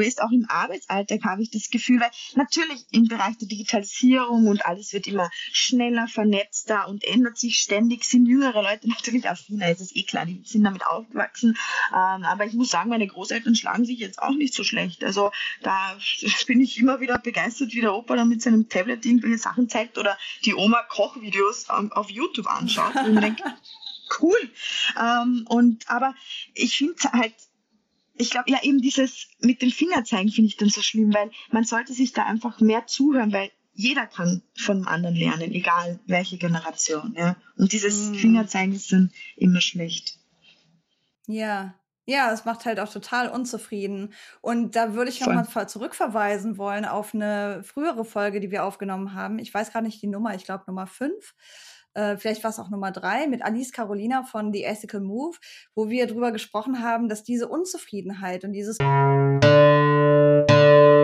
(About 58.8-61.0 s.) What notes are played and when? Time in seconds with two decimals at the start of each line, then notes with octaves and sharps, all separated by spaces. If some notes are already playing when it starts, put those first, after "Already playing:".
Already playing: C#3
59.42 D3
60.49 D3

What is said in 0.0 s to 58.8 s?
Waste, auch im Arbeitsalltag habe ich das Gefühl, weil natürlich im Bereich der Digitalisierung und alles wird immer schneller, vernetzter und ändert sich ständig, sind jüngere Leute natürlich affiner, ist es eh klar, die sind damit aufgewachsen. Ähm, aber ich muss sagen, meine Großeltern schlagen sich jetzt auch nicht so schlecht. Also da bin ich immer wieder begeistert, wie der Opa da mit seinem Tablet irgendwelche Sachen zeigt oder die Oma Kochvideos auf YouTube anschaut. Und ich denke, cool. Ähm, und aber ich finde halt ich glaube, ja, eben dieses mit dem Fingerzeigen finde ich dann so schlimm, weil man sollte sich da einfach mehr zuhören, weil jeder kann von dem anderen lernen, egal welche Generation. Ja? Und dieses mm. Fingerzeigen ist dann immer schlecht. Ja, ja, es macht halt auch total unzufrieden. Und da würde ich nochmal zurückverweisen wollen auf eine frühere Folge, die wir aufgenommen haben. Ich weiß gar nicht die Nummer, ich glaube Nummer fünf äh, vielleicht war es auch Nummer drei, mit Alice Carolina von The Ethical Move, wo wir darüber gesprochen haben, dass diese Unzufriedenheit und dieses